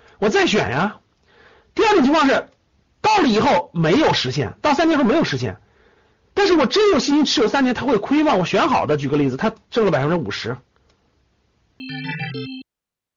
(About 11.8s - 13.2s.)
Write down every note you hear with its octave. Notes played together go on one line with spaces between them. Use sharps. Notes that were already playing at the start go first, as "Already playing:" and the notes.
Already playing: C4
D3 G5
E3 A5
C3 G5
C4 A4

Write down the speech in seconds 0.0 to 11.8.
我再选呀。第二种情况是到了以后没有实现，到三年后没有实现，但是我真有信心持有三年，它会亏吗？我选好的，举个例子，它挣了百分之五十，